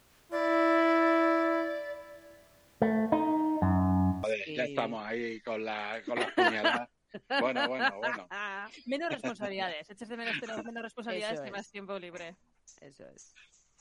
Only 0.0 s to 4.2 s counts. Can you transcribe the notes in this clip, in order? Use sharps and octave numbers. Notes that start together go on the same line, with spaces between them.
E4 D5
A3
D#4
F#2